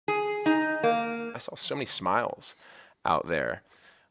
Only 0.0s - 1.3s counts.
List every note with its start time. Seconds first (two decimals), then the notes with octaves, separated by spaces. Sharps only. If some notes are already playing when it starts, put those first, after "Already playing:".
0.08 G#4
0.46 D#4
0.83 A#3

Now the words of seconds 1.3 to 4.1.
I saw so many smiles out there.